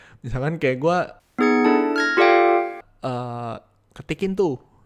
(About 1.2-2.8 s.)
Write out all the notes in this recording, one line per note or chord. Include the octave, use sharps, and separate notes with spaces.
B3 D#4 G#4 G#6 C#7
D4 E4 A4 A5
F6 G#6 A#6
F4 G4 A4 D5 F5 G5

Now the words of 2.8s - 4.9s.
uh, ketikin tuh